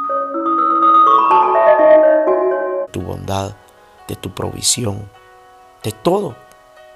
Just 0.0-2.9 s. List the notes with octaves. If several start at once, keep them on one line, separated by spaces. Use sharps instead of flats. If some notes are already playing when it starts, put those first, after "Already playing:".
Already playing: C#4 D#6
C#5
E4 E6
D#6
B4 E6
D#6
C#5 D#6
D#6
A4 C#6
B5
F#4 A5
G#5
C#5 E5
D#5
D#4 E5
C#5
F#4 G#5
C#5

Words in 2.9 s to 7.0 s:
tu bondad, de tu provisión, de todo